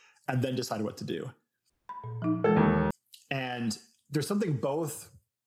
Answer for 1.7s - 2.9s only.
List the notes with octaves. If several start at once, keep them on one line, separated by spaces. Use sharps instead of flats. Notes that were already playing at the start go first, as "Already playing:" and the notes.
B5
A#2
F3 D#4
E3 G#3 A4
D#2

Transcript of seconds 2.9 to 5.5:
And there's something both